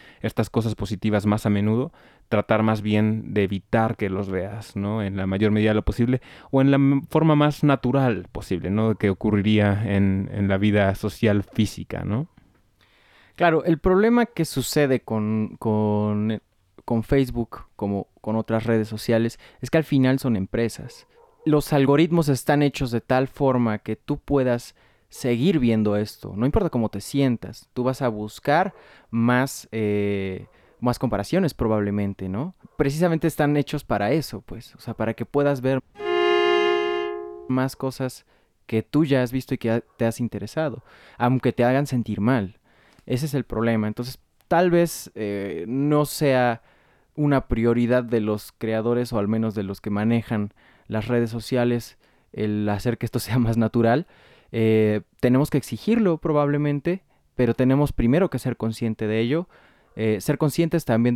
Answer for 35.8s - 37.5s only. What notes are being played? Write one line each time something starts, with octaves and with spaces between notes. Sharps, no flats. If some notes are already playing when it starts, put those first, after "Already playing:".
F4 G#4